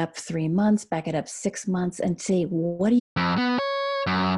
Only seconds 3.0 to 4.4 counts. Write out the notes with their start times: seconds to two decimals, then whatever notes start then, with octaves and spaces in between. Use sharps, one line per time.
3.17 F2
3.38 B3
3.59 C#5
4.07 F#2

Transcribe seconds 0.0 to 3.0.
up three months back it up six months and see what